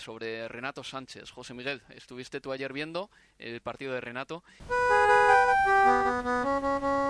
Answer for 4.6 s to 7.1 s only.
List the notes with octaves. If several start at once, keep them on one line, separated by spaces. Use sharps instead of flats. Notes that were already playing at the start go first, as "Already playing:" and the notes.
B4
G#4
B4
G5
G5
G4
B3
B3
B3
C#4
C#4
C#4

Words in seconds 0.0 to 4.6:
sobre Renato Sánchez. José Miguel, estuviste tú ayer viendo el partido de Renato